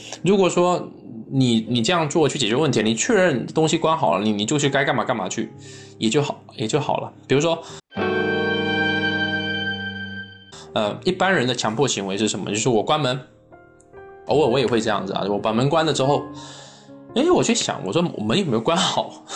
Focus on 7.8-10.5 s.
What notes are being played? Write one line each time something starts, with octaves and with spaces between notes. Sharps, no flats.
G2 D#3 A3 F#4 G5 G6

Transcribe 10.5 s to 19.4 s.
呃，一般人的强迫行为是什么？就是我关门，偶尔我也会这样子啊，我把门关了之后。哎，我去想，我说门有没有关好？